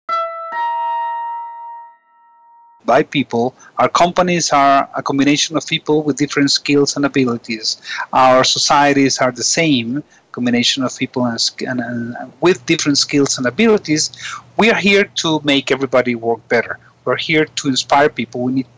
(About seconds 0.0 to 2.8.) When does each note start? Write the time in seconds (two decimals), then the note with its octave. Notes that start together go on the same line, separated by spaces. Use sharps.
0.09 E5
0.52 A#5